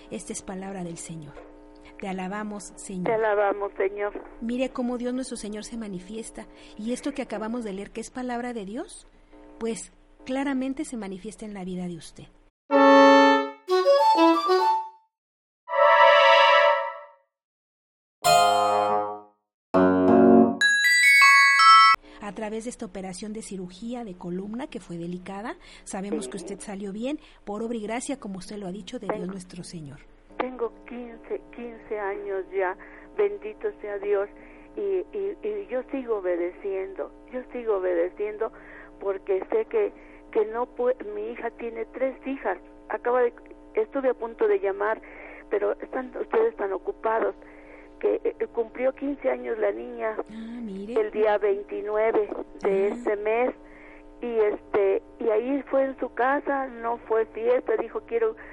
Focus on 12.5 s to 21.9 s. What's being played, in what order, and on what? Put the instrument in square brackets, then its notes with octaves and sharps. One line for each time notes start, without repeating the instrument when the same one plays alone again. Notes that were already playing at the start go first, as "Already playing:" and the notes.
[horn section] C#4 G#4 A4
[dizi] F#4
C#5
A5
E4
D6
F#4
A5
[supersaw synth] C#5 D5 E5 A#5 B5
[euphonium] G#2 [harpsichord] D#5 F5 C6
[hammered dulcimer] F#2
A#2
[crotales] G#6
B6
C#7
C#6
E6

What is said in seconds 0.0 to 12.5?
Esta es palabra del Señor. Te alabamos, Señor. te alabamos Señor Mire cómo Dios nuestro Señor se manifiesta. Y esto que acabamos de leer, que es palabra de Dios, pues claramente se manifiesta en la vida de usted.